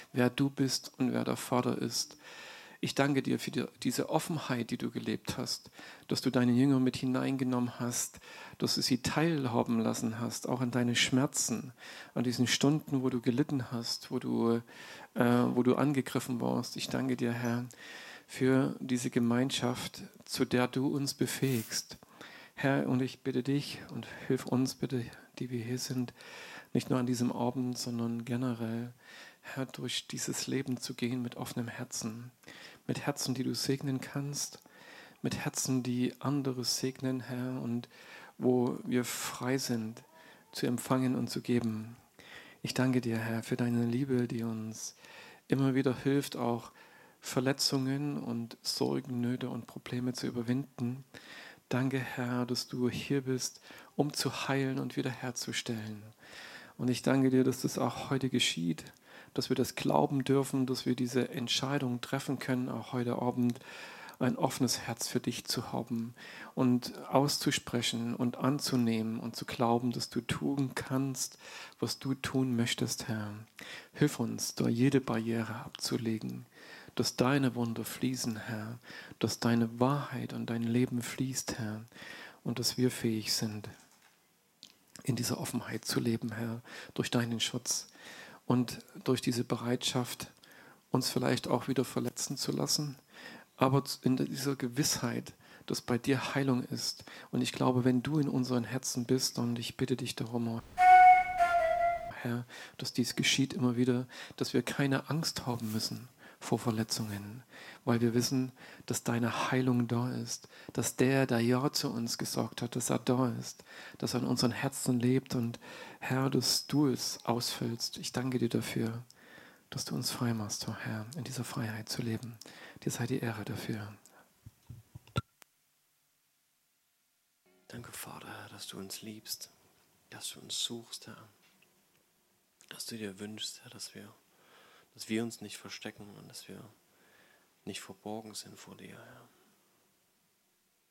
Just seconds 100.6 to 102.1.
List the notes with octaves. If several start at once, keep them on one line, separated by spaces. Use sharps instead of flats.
F#5
F5
E5
F5